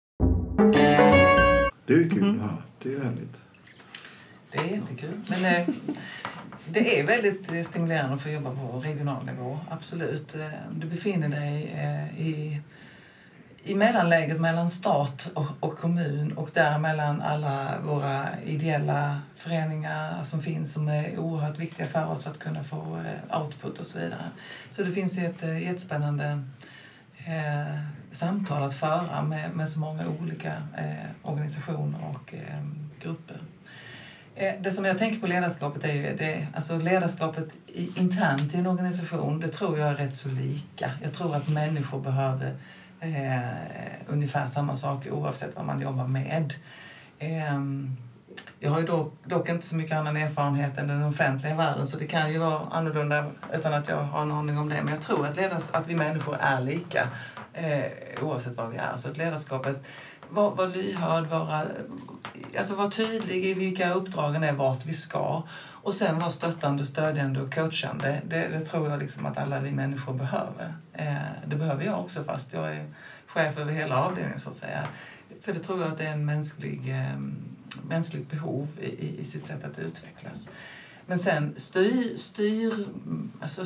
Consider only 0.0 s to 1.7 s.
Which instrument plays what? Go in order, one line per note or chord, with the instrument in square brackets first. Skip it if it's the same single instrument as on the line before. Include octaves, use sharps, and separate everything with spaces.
[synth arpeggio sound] B1 F2
G#3 G4 A4
[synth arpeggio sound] G#2 A6 [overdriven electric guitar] D3 D4
[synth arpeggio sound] G#3 B4 C#5
[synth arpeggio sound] F#2 B2 [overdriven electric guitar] C#5
[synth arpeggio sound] A#1 G6